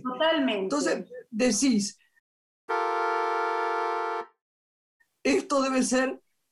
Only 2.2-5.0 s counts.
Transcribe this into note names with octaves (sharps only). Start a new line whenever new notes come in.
F4 G4 A4 A#4